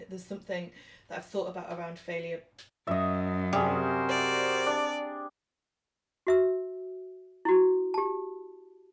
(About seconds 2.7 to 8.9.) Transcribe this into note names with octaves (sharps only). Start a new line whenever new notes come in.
F#2 D#5 E5
C3 G3 F#4 G#4 A#4 C5
D5
D4
F#4 E5 E6
E4 F#4
G4 A5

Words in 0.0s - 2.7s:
There's something that I've thought about around failure